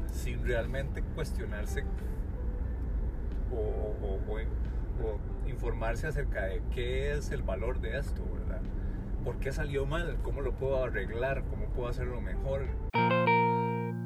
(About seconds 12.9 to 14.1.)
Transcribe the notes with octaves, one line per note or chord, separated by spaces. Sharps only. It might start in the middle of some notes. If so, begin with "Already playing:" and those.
A#2 F3 A#4
C5
A#4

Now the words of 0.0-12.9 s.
Sin realmente cuestionarse o, o, o o informarse acerca de qué es el valor de esto, ¿verdad? ¿Por qué salió mal? ¿Cómo lo puedo arreglar? ¿Cómo puedo hacerlo mejor?